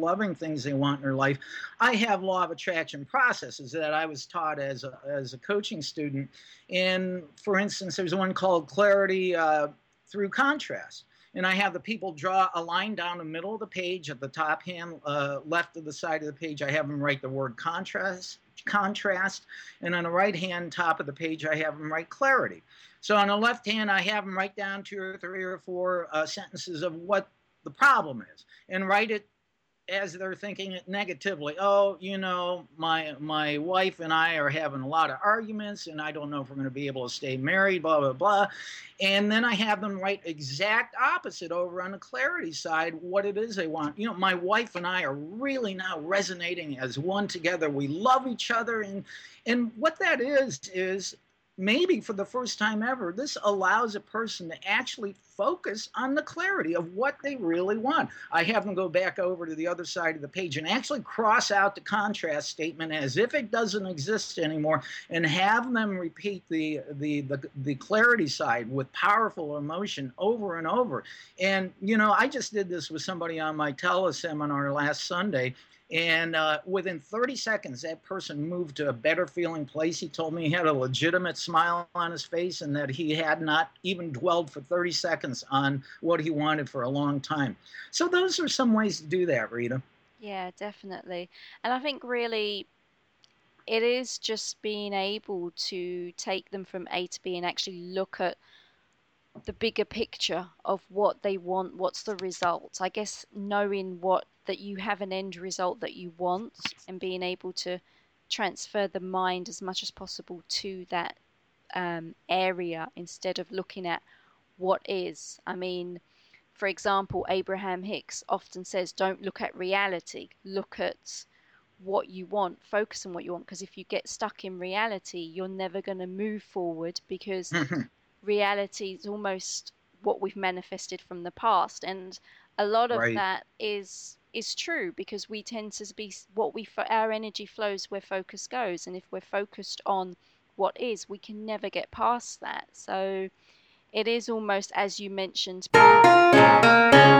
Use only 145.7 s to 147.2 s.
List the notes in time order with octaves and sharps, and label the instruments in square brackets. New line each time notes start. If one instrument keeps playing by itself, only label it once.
[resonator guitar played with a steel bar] A#2 F3 G#3 A#4
F4
A#2 F3 G#3 C#4
A#3
C#3 F3 G#3 C#4